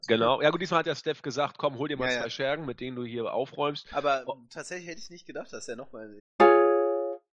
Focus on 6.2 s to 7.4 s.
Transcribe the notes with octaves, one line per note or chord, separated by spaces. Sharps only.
F4 G#4 C#5 G#5